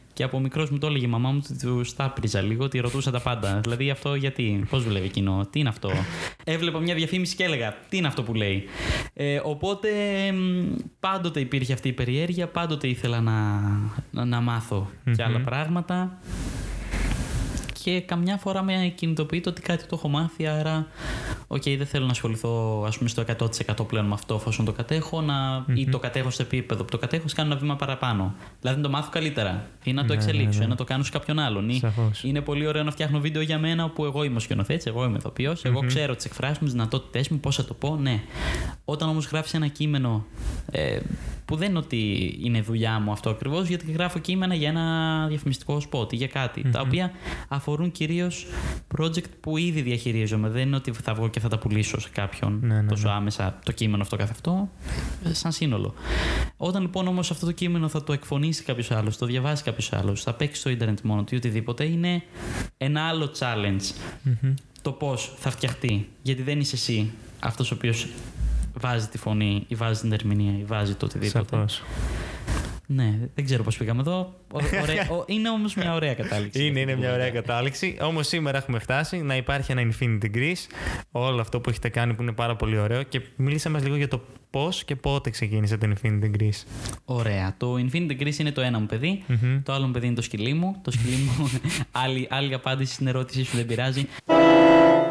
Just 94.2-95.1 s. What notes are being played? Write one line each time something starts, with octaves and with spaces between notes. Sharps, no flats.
C#3 E3 F3 D4 E4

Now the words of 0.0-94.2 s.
Και από μικρός μου το έλεγε η μαμά μου ότι τους τα 'πρηζα λίγο, ότι ρωτούσα τα πάντα. Δηλαδή αυτό γιατί, πώς δουλεύει εκείνο, τι είναι αυτό; Έβλεπα μια διαφήμιση και έλεγα, τι είναι αυτό που λέει. Ε, οπότε μ, πάντοτε υπήρχε αυτή η περιέργεια, πάντοτε ήθελα να, να, να μάθω και άλλα πράγματα. Και καμιά φορά με κινητοποιεί το ότι κάτι το έχω μάθει, άρα, οκ, δεν θέλω να ασχοληθώ ας πούμε, στο 100% πλέον με αυτό, εφόσον το κατέχω, να, ή το κατέχω στο επίπεδο που το κατέχω, ας κάνω ένα βήμα παραπάνω. Δηλαδή να το μάθω καλύτερα, ή να το Ναι, εξελίξω, ναι, ναι. ή να το κάνω σε κάποιον άλλον. Ή Σαφώς. είναι πολύ ωραίο να φτιάχνω βίντεο για μένα, όπου εγώ είμαι ο σκηνοθέτης, εγώ είμαι ηθοποιός, εγώ ξέρω τις εκφράσεις μου, τις δυνατότητές μου, πώς θα το πω, ναι. Όταν όμως γράφεις ένα κείμενο ε, που δεν είναι ότι είναι δουλειά μου αυτό ακριβώς, γιατί γράφω κείμενα για ένα διαφημιστικό σποτ ή για κάτι, τα οποία αφορούν κυρίως project που ήδη διαχειρίζομαι. Δεν είναι ότι θα βγω και θα τα πουλήσω σε κάποιον Ναι, ναι, τόσο ναι. άμεσα το κείμενο αυτό καθ' αυτό, ε, σαν σύνολο. Όταν λοιπόν όμως αυτό το κείμενο θα το εκφωνήσει κάποιος άλλος, το διαβάσει κάποιος άλλος, θα παίξει στο ίντερνετ μόνο του ή οτιδήποτε, είναι ένα άλλο challenge το πώς θα φτιαχτεί. Γιατί δεν είσαι εσύ αυτός ο οποίος βάζει τη φωνή ή βάζει την ερμηνεία ή βάζει το οτιδήποτε. Σαφώς. Ναι, δεν ξέρω πώς πήγαμε εδώ. Ο- ωραία- ο- είναι όμως μια ωραία κατάληξη. Είναι, είναι μια ωραία κατάληξη. κατάληξη. Όμως σήμερα έχουμε φτάσει να υπάρχει ένα Infinity Greece. Όλο αυτό που έχετε κάνει που είναι πάρα πολύ ωραίο. Και μιλήσαμε λίγο για το πώς και πότε ξεκίνησε το Infinity Greece. Ωραία. Το Infinity Grease είναι το ένα μου παιδί. Μμμ. Το άλλο μου παιδί είναι το σκυλί μου. Το σκυλί μου. άλλη, άλλη απάντηση στην ερώτησή σου δεν πειράζει.